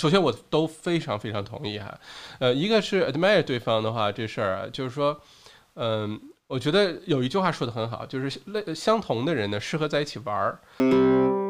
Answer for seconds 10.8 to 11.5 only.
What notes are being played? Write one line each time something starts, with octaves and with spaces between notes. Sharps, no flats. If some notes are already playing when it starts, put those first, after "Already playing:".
Already playing: C3 C4
G3